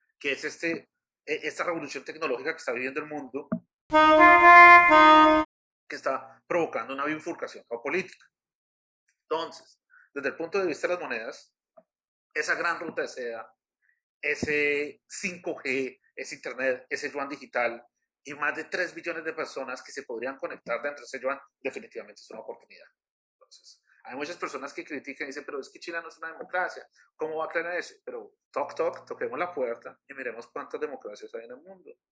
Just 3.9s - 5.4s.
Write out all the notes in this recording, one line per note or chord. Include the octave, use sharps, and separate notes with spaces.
D#4
F4
F4
D#4